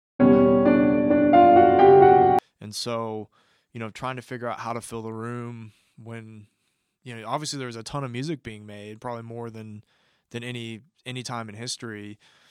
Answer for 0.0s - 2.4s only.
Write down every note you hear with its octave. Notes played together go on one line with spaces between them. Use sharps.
E2 B2 G3 C#4 C#5
D4 D5
D4 D5
F4 F5
F#4 F#5
G4 G5
F#4 F#5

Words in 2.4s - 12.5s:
and so you know, trying to figure out how to fill the room when, you know, obviously there's a ton of music being made, probably more than than any any time in history.